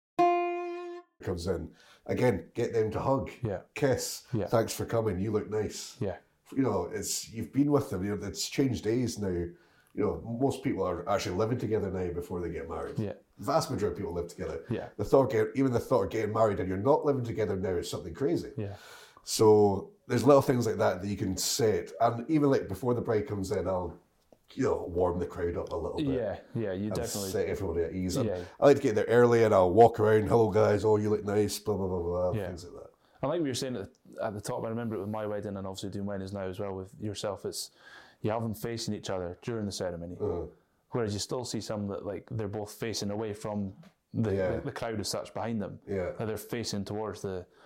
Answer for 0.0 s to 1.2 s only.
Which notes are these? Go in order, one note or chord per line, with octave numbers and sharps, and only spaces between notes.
F4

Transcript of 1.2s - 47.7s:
comes in, again, get them to hug, Yeah. kiss. Yeah. Thanks for coming. You look nice. Yeah. You know, it's you've been with them. You know, it's changed days now. You know, most people are actually living together now before they get married. Yeah. The Vast majority of people live together. Yeah. The thought, even the thought of getting married and you're not living together now is something crazy. Yeah. So there's little things like that that you can set, and even like before the bride comes in, I'll you know warm the crowd up a little bit. Yeah. Yeah. You definitely. set everybody at ease. Yeah. I like to get there early, and I'll walk around. Hello, guys. Oh, you look nice. Blah blah blah blah. Yeah. Things like that. I like what you're saying at the, at the top. I remember it with my wedding and obviously doing weddings now as well with yourself. It's you have them facing each other during the ceremony, Uh-huh. whereas you still see some that like they're both facing away from the, Yeah. the, the crowd as such behind them. Yeah. They're facing towards the,